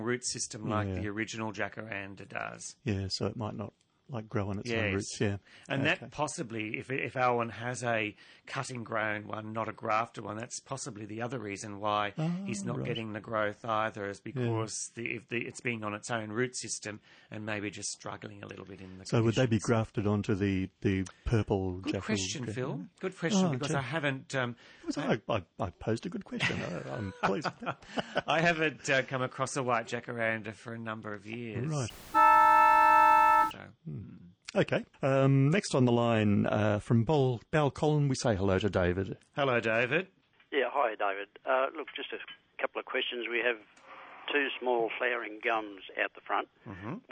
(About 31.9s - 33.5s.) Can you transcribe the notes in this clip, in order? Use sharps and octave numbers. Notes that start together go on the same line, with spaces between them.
D#4 A5 E6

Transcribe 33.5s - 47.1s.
So. Okay. Um, next on the line uh, from Bal- Balcolyn, we say hello to David. Hello, David. Yeah, hi, David. Uh, look, just a couple of questions. We have two small flowering gums out the front. Mm-hmm.